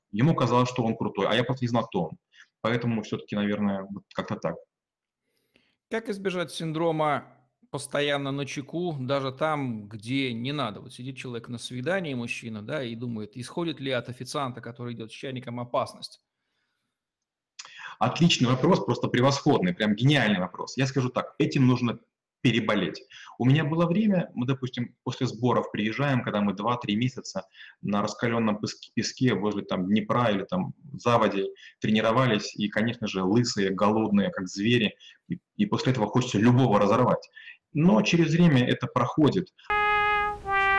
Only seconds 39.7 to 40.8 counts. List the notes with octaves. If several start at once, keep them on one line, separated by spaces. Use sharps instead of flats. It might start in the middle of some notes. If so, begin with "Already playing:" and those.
Already playing: G#4
G4